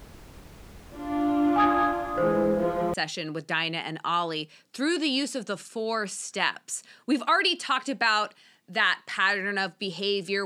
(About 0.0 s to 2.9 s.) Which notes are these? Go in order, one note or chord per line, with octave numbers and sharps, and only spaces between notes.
D4 F4
G#5 D#6 G#6
E3 G#3 C5
F3